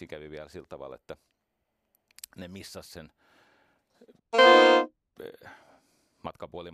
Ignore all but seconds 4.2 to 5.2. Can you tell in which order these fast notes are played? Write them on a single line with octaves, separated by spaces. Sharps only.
A#3 C5 B3 F4 D#4